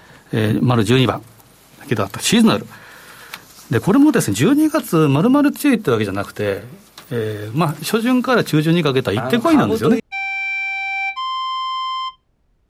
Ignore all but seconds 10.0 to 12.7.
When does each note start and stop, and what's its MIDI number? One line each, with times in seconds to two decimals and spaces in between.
10.11 11.09 79
11.16 12.08 84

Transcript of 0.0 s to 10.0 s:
えー、丸12番 だけどあったシーズナル。で、これもですね、12月、まるまる強いってわけじゃなくて、えー、まあ、初旬から中旬にかけた一手こいなんですよね。